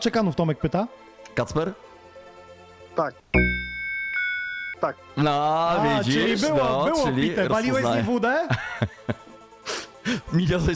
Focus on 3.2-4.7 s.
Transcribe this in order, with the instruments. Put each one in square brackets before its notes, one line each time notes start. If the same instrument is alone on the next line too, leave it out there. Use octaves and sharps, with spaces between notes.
[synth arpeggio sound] B1 B2 D7 [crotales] G6 C#7
[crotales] F#6 C#7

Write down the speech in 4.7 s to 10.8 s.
tak. No, A, widzisz, czyli było, no, było czyli bite. Waliłeś z rozpoznaję. wódę? Minionej